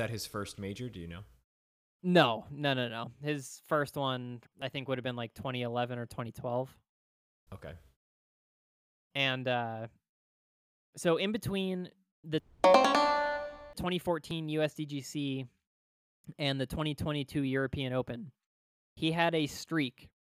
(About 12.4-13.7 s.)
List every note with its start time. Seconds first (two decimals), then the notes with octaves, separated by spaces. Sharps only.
12.64 F#3
12.74 C4
12.84 C#4
12.95 D4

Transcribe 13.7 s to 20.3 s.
2014 USDGC and the 2022 European Open, he had a streak